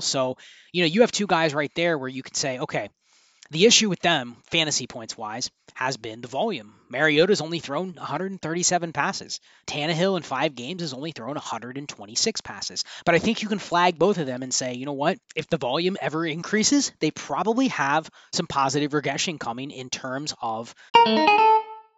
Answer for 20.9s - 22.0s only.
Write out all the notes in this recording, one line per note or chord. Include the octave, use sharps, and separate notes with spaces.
A#4
A3
D#4
G#4
A4